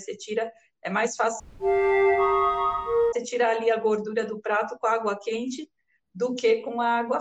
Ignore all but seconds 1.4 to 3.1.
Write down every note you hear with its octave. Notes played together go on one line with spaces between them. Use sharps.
G4 F5 A5
A#5 C#6 D#6
A#4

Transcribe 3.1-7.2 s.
você tirar ali a gordura do prato com água quente do que com a água